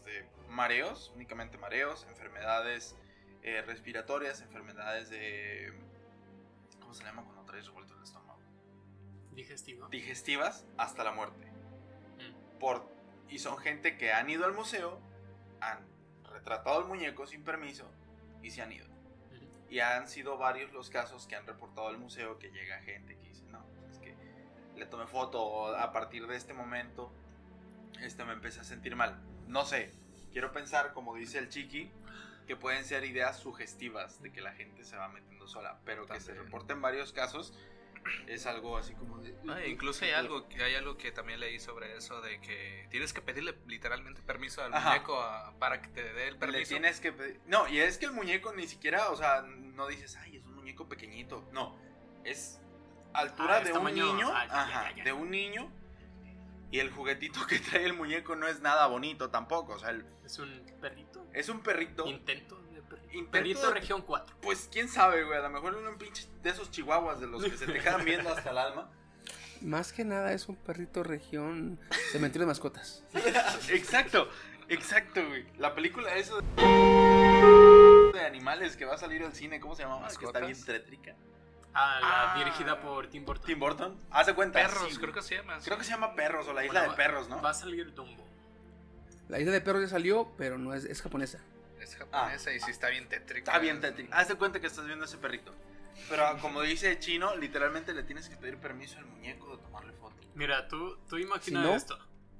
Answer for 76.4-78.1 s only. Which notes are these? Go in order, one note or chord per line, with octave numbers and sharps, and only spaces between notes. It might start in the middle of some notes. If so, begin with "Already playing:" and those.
G3 A#4
G#4